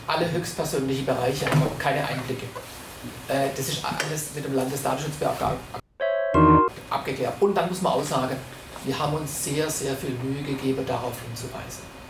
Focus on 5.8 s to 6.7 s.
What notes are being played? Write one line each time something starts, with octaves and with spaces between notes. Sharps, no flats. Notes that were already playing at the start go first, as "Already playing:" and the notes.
C5 C#5 E5
E2 D#3 D4 D#4 F#4 A#4 C6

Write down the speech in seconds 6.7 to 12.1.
abgeklärt. Und dann muss man auch sagen, wir haben uns sehr, sehr viel Mühe gegeben, darauf hinzuweisen.